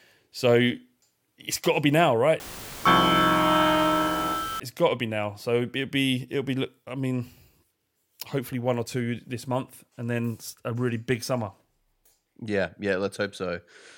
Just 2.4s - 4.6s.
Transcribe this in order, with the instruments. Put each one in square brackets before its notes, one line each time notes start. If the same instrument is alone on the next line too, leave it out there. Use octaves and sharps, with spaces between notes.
[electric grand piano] C2 F3 C#6 [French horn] D#4 [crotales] E6 G6 G7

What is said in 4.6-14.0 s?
It's got to be now. So it'll be it'll be. I mean, hopefully one or two this month, and then a really big summer. Yeah, yeah, let's hope so.